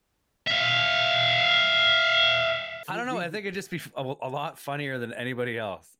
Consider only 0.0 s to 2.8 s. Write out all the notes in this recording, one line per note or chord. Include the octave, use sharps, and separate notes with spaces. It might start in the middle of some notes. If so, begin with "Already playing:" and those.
E5 F5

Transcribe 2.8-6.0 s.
I don't know. I think it'd just be a, a lot funnier than anybody else.